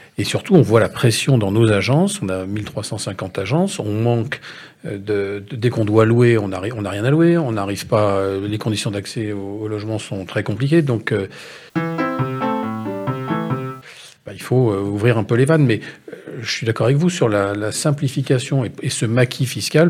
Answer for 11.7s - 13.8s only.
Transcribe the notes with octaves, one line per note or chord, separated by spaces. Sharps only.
E3
C4 E4
C3
A3 C4 A4
A2
G3 D4
C3
E3 A3
C3